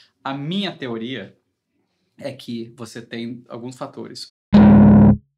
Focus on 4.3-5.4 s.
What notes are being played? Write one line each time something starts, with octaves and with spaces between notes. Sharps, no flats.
D1 G#3